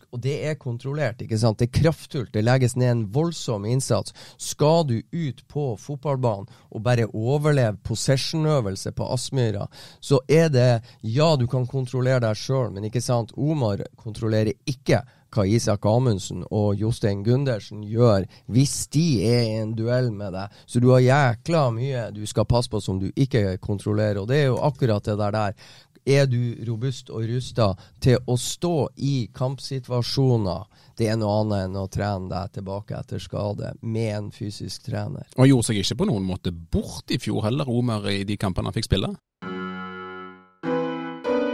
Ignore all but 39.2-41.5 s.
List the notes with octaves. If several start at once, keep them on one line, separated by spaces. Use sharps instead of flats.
F#2
E3 C4 B4
B3 C#4 D4 A#4 B4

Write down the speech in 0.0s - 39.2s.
og det er kontrollert, ikke sant. Det er kraftfullt, det legges ned en voldsom innsats. Skal du ut på fotballbanen og bare overleve possession-øvelse på Aspmyra, så er det Ja, du kan kontrollere deg sjøl, men ikke sant. Omar kontrollerer ikke hva Isak Amundsen og Jostein Gundersen gjør hvis de er i en duell med deg. Så du har jækla mye du skal passe på som du ikke kontrollerer, og det er jo akkurat det der der. Er du robust og rusta til å stå i kampsituasjoner? Det er noe annet enn å trene deg tilbake etter skade med en fysisk trener. Og gjorde seg ikke på noen måte bort i fjor heller, Omer, i de kampene han fikk spille?